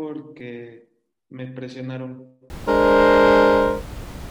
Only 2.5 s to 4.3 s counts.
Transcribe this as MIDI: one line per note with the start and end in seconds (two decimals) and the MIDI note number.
2.67 3.77 56
2.67 3.77 62
2.67 3.77 70
2.67 3.77 72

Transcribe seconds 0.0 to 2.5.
porque me presionaron